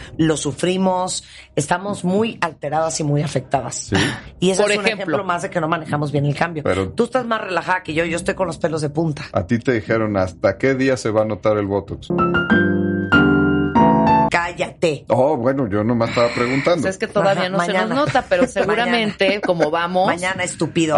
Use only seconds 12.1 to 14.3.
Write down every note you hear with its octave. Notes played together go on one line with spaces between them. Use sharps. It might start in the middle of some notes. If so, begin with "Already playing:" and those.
Already playing: C#2 C#3 F3
E6
F6
G2 F3 G6
E2 D3 G3 F6
D2 C#3 E3 A#5
A5